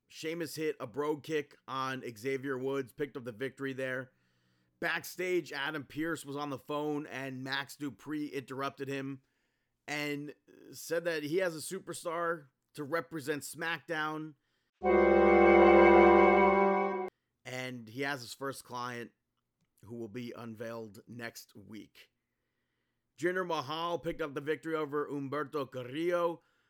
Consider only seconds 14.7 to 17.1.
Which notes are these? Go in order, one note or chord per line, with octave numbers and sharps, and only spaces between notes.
C#2 G3 F#4 C5 F#5